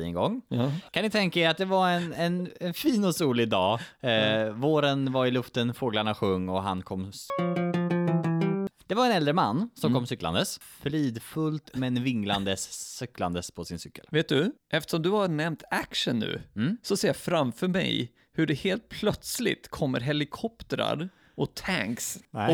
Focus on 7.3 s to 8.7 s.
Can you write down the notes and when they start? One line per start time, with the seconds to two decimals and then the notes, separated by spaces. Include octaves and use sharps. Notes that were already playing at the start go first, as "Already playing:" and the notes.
Already playing: C#5
7.39 F3
7.56 F3
7.74 F3
7.91 F3
8.07 E3
8.24 E3
8.41 G3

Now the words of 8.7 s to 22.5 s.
Det var en äldre man som kom cyklandes. Fridfullt men vinglandes, cyklandes på sin cykel. Vet du, eftersom du har nämnt action nu, Mm. så ser jag framför mig hur det helt plötsligt kommer helikoptrar och tanks Nej.